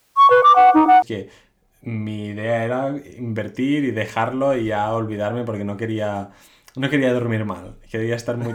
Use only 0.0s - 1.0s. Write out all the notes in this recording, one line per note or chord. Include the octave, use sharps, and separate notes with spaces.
C#6
B4
D6
F#5
D#4
F#5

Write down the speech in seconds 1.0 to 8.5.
que mi idea era invertir y dejarlo y ya olvidarme porque no quería, no quería dormir mal, quería estar muy